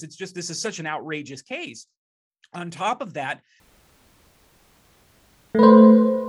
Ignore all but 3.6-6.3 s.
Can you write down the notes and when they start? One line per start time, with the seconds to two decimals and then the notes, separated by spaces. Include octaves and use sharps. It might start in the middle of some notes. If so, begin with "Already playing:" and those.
5.55 A3
5.59 B4
5.63 C5